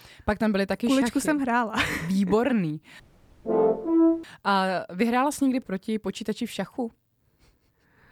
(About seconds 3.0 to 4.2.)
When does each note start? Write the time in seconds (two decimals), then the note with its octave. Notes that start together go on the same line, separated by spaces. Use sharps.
3.46 C2 F3 A3
3.85 E4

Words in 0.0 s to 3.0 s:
Pak tam byly taky Kuličku šachy. jsem hrála. Výborný.